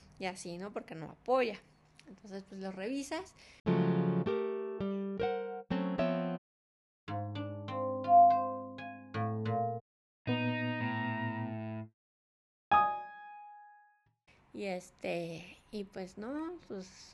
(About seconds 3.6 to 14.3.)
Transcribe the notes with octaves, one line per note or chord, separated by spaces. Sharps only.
C#3 F3 F#3 G#3 A3
A3 G4 A#4
G3
A#4 C5 F#5
F#3 A3 C4 C#4
F3 B3 C4 C#5 E5
G#2
D4
C4
F4
C5
G#5
A2
A#2
A#2 B3 D#4 A#5
A2
G#5 D#6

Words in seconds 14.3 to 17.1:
y este, y pues no, pues